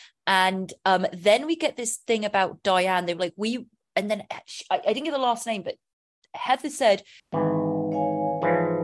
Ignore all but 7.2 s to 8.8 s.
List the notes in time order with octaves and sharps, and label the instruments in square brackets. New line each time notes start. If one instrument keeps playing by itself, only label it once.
[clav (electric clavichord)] G#1 E3 [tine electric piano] G#3 D#4
[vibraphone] C#5 F5 G#5
[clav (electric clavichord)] G#2 E3 F3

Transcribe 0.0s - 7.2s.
and um, then we get this thing about Diane. They were like, "We," and then I, I didn't get the last name, but Heather said